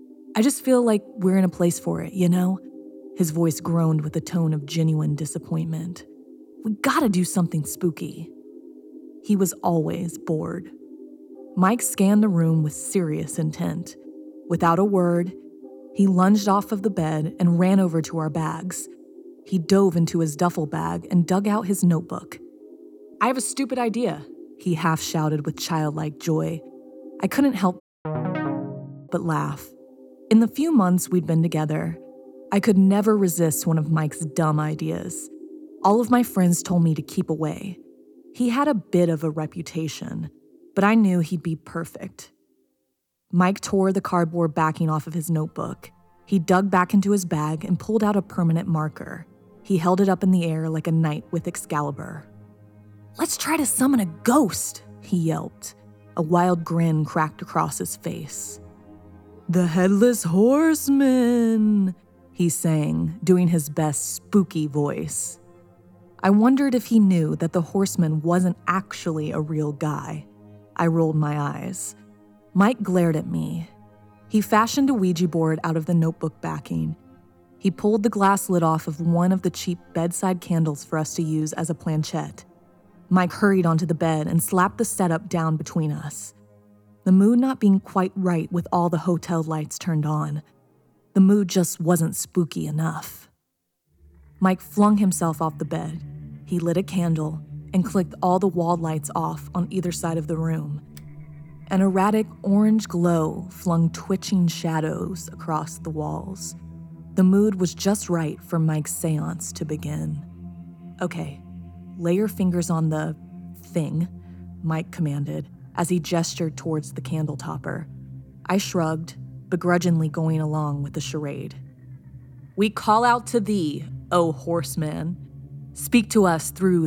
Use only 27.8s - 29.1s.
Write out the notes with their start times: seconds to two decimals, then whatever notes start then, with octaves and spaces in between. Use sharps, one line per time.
28.05 D#3
28.15 B2
28.25 F#3
28.35 D#4
28.45 C#3